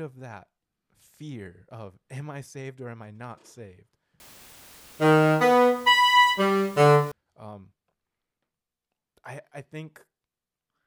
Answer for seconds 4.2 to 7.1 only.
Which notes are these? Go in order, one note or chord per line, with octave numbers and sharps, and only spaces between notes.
D#3
B3
B5
G3
D3